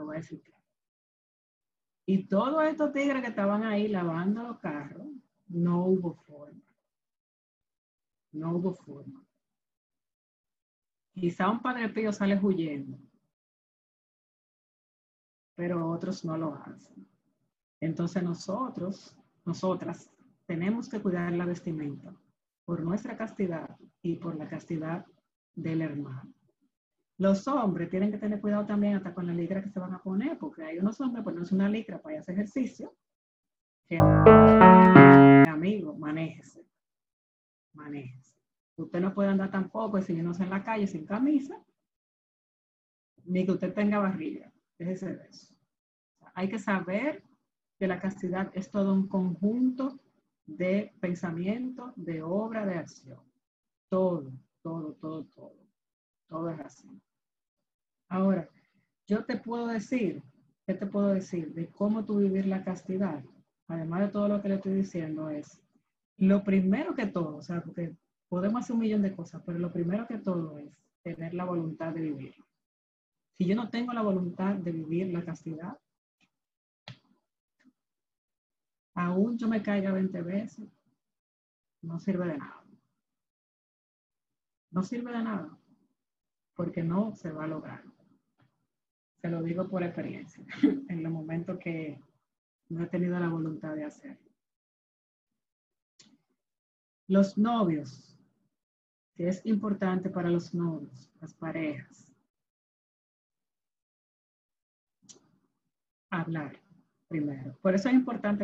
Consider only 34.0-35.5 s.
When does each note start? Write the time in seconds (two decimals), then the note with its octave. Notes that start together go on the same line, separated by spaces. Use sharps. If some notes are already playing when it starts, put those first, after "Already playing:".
Already playing: G#1
34.26 A3
34.61 F#3
34.96 C#3